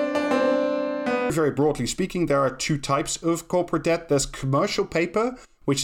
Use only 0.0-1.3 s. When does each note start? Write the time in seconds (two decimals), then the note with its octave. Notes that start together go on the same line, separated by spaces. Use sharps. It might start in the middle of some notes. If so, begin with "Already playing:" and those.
Already playing: C4 D4
0.15 D4
0.31 C4
1.06 B3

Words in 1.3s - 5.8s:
very broadly speaking, there are two types of corporate debt. There's commercial paper, which